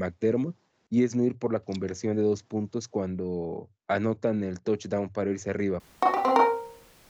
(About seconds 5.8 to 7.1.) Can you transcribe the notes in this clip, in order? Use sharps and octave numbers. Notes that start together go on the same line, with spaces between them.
F#4
G4
C4
A#4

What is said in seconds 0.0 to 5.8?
McDermott y es no ir por la conversión de dos puntos cuando anotan el touchdown para irse arriba